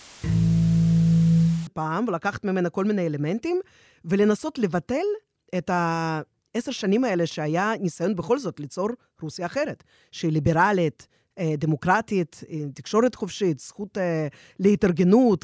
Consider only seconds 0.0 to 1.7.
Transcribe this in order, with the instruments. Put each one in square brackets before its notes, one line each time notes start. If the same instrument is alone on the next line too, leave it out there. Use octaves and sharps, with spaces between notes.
[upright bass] A1 E3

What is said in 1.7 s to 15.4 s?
פעם, ולקחת ממנה כל מיני אלמנטים, ולנסות לבטל את העשר שנים האלה שהיה ניסיון בכל זאת ליצור רוסיה אחרת, שהיא ליברלית, דמוקרטית, אה, תקשורת חופשית, זכות אה, להתארגנות,